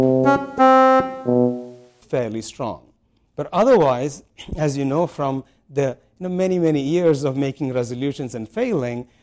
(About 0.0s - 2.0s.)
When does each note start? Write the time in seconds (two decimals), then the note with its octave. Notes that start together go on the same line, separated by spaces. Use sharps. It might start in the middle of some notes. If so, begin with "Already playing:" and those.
Already playing: C3
0.25 C#4
0.59 C4
1.26 B2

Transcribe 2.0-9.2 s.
fairly strong. But otherwise, as you know from the you know, many, many years of making resolutions and failing,